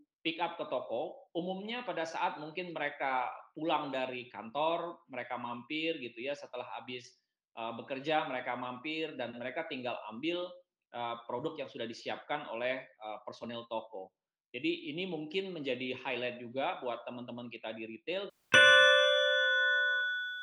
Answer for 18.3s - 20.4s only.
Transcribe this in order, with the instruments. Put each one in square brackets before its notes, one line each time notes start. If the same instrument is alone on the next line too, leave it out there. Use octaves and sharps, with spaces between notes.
[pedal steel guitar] C5 D5 [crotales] F#6